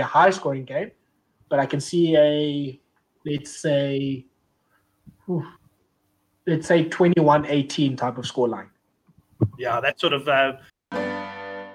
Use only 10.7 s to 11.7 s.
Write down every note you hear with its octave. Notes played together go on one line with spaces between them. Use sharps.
G2 B3 D4